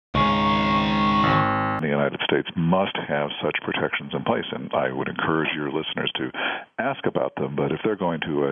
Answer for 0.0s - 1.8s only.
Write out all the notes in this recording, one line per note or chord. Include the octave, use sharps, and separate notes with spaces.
C#2 D#3 G#4 C#6
G#1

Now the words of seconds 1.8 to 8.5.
the United States must have such protections in place. And I would encourage your listeners to ask about them. But if they're going to